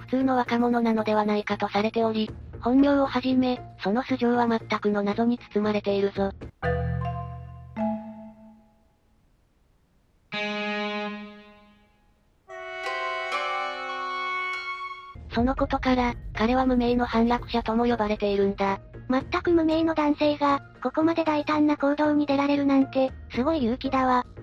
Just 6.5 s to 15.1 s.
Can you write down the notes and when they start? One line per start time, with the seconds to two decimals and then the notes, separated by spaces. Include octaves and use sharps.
6.63 D#2 B2 E3 B4 F5 A6
7.01 F5 C6
7.77 A3 E5 G#5
10.33 G#3
12.50 F#4 E5
12.83 G4 C5
13.32 C4 D5 G#5 D6
13.89 C#6
14.53 F6